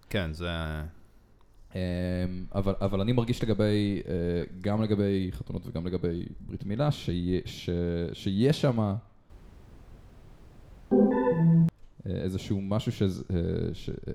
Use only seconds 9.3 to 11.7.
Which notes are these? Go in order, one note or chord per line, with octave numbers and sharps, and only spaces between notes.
G#3 B3 C4 G4
B4 A5
E3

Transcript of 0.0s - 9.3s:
כן, זה... אמ, אבל, אבל אני מרגיש לגבי, אה, גם לגבי חתונות וגם לגבי ברית מילה, שיה- ש, שיש שם אה,